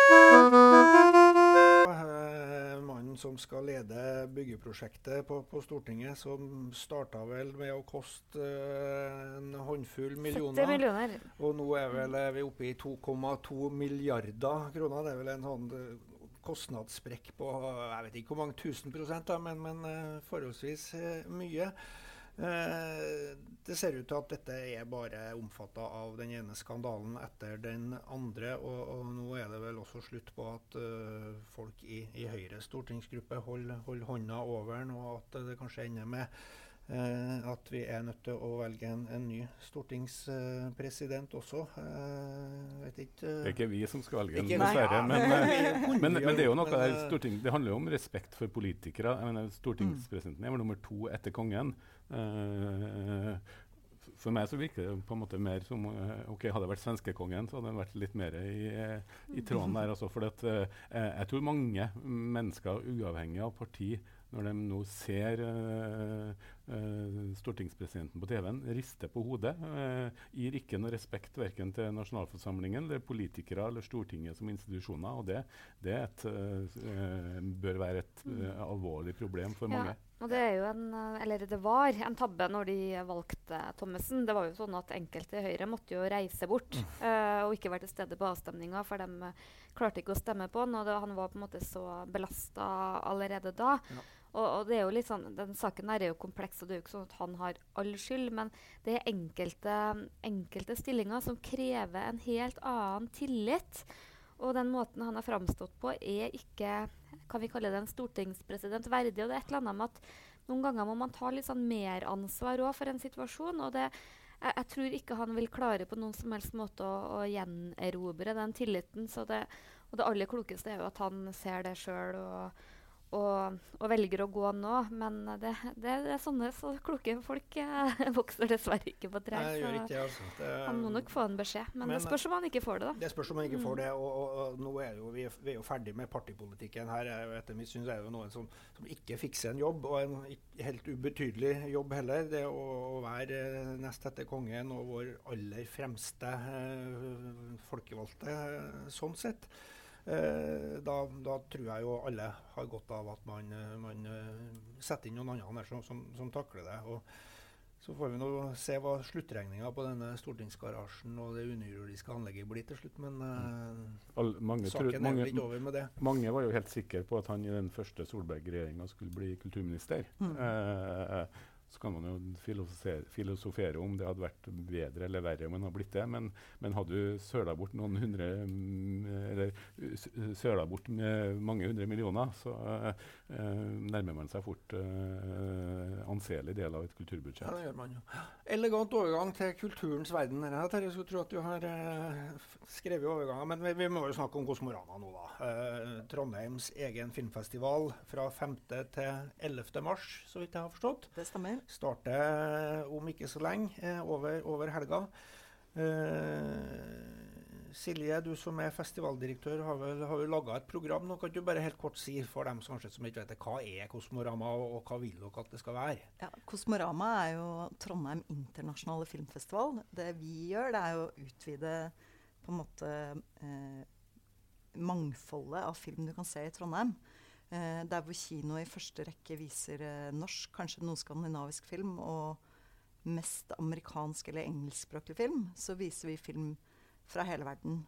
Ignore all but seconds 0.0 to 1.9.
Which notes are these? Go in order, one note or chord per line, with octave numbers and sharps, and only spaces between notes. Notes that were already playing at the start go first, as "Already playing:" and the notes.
Already playing: C#5
E4
B3
B3
E4
F4
F4
F4
C5